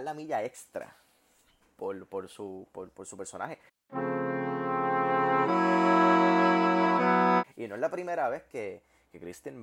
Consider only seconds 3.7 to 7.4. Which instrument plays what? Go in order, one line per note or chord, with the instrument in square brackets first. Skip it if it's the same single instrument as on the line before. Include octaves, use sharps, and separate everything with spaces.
[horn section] C#3 F3 A3 C4
F#3 A#3 C#4 E4
F#3 B3 E4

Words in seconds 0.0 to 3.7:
la milla extra por, por, su, por, por su personaje.